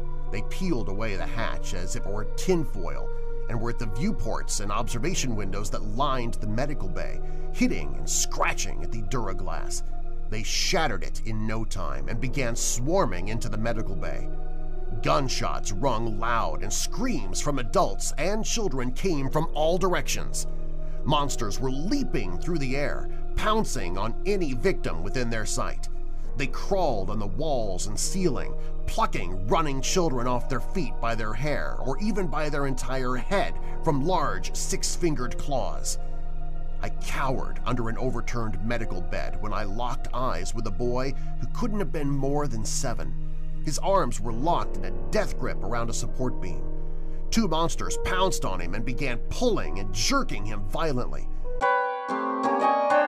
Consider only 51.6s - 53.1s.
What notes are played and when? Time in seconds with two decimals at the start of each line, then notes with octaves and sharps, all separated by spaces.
51.61 B4 C#5 G5
52.08 A3 C4 G4
52.43 A#3 C#4 G4
52.60 D5 D#5 G#5 C#6
52.90 D4 C5 C#5 G5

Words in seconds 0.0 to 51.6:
they peeled away the hatch as if it were tinfoil and were at the viewports and observation windows that lined the medical bay, hitting and scratching at the Duraglass. They shattered it in no time and began swarming into the medical bay. Gunshots rung loud and screams from adults and children came from all directions. Monsters were leaping through the air, pouncing on any victim within their sight. They crawled on the walls and ceiling, plucking running children off their feet by their hair or even by their entire head from large six-fingered claws. I cowered under an overturned medical bed when I locked eyes with a boy who couldn't have been more than seven. His arms were locked in a death grip around a support beam. Two monsters pounced on him and began pulling and jerking him violently.